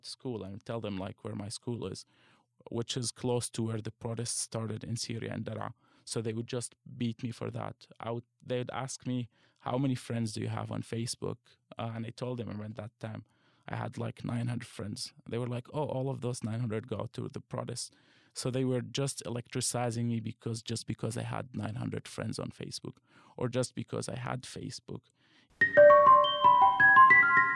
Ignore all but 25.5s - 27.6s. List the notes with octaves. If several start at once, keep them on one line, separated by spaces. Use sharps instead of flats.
A#6
D5
C#6
C6
G7
B5
G5
G#6
C6
B6
F6
A#6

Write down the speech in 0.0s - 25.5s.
to school?" And tell them like where my school is, which is close to where the protests started in Syria and Daraa. So they would just beat me for that. I would, they'd ask me, How many friends do you have on Facebook? Uh, and I told them around that time I had like 900 friends. They were like, Oh, all of those 900 go to the protests. So they were just electricizing me because just because I had 900 friends on Facebook or just because I had Facebook,